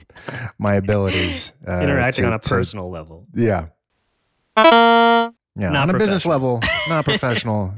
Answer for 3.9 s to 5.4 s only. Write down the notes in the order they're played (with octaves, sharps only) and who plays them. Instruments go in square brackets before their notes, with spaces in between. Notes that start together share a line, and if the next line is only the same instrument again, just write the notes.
[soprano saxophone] A3
E4
A#3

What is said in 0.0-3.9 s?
my abilities. Uh, Interacting to- on a to- personal level. yeah.